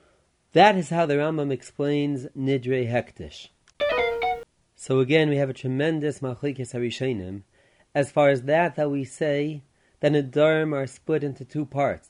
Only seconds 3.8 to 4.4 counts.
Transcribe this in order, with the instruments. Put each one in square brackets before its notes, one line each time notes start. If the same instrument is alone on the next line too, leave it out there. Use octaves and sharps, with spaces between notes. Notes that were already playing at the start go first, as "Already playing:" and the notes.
[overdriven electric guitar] D5
[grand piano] B4 [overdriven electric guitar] D#5
[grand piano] A#4 [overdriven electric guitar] F5
[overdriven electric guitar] F#5